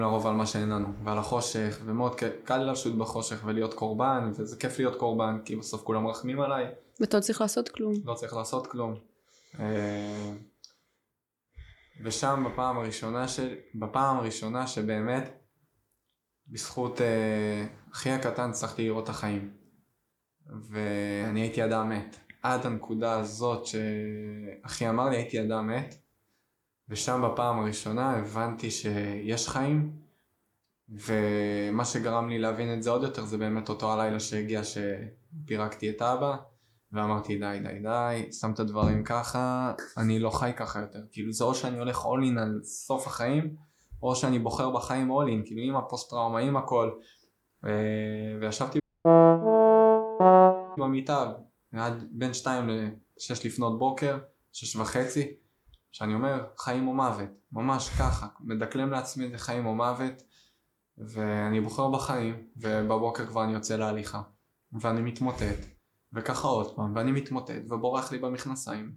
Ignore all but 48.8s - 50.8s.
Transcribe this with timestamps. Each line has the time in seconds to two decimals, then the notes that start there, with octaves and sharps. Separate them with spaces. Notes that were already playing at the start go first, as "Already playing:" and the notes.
49.05 E3
49.43 A3
50.20 F#3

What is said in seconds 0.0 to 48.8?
לרוב על מה שאין לנו, ועל החושך, ומאוד קל לשוט בחושך ולהיות קורבן, וזה כיף להיות קורבן, כי בסוף כולם רחמים עליי. ואתה לא צריך לעשות כלום. לא צריך לעשות כלום. אה, ושם בפעם הראשונה, ש... בפעם הראשונה שבאמת, בזכות אה, אחי הקטן הצלחתי לראות את החיים. ואני הייתי אדם מת. עד הנקודה הזאת שאחי אמר לי הייתי אדם מת, ושם בפעם הראשונה הבנתי שיש חיים, ומה שגרם לי להבין את זה עוד יותר זה באמת אותו הלילה שהגיע שפירקתי את אבא, ואמרתי די די די, שם את הדברים ככה, אני לא חי ככה יותר, כאילו זה או שאני הולך all in על סוף החיים, או שאני בוחר בחיים all in, כאילו עם הפוסט טראומה, עם הכל, וישבתי